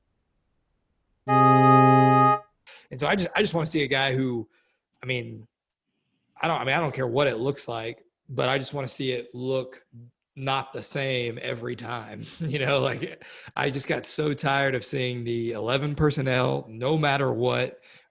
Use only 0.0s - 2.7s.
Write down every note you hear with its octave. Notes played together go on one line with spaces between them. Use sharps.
C3 G#4 D#5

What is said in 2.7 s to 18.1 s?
and so I just, I just want to see a guy who, I mean, I don't, I mean, I don't care what it looks like, but I just want to see it look not the same every time. You know, like I just got so tired of seeing the 11 personnel, no matter what,